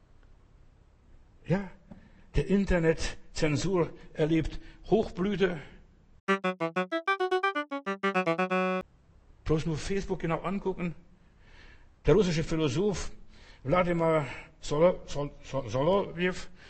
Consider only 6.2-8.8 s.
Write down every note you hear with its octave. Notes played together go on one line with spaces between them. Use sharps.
G3
F#3
E3
F#3
E4
G4
F#4
F#4
G4
D4
C#4
G3
G3
F#3
E3
F#3
F#3